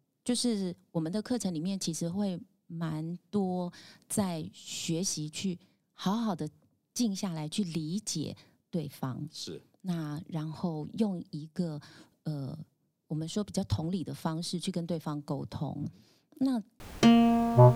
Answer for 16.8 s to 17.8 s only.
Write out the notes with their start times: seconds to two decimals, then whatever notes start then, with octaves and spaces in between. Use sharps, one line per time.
17.03 A#3
17.57 B2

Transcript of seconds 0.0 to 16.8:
就是我们的课程里面其实会蛮多在学习，去好好的静下来去理解对方。是。那然后用一个呃，我们说比较同理的方式去跟对方沟通。那